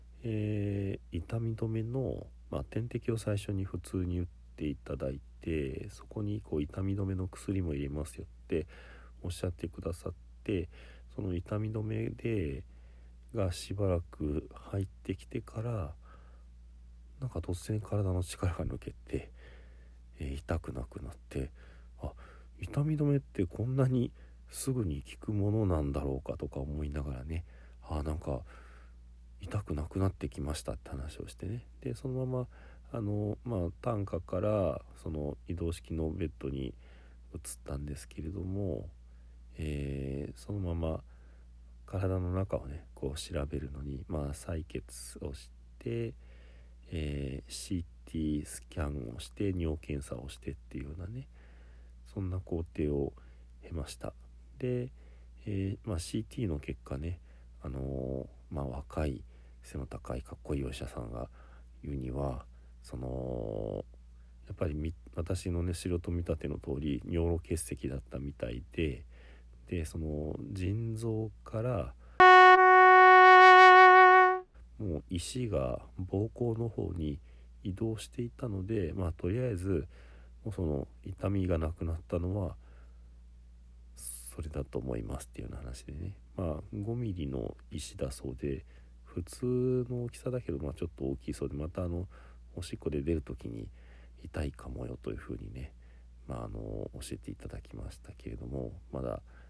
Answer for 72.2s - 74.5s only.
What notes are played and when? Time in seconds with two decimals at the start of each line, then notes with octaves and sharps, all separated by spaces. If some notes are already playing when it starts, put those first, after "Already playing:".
Already playing: F#4
72.57 F#4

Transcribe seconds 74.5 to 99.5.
もう石が膀胱の方に移動していたのでまあとりあえずもうその痛みがなくなったのはそれだと思いますっていうような話でね。まあ 5mm の石だそうで 普通の大きさだけどまあちょっと大きいそうでまたあのおしっこで出る時に痛いかもよというふうにねまああの教えていただきましたけれどもまだ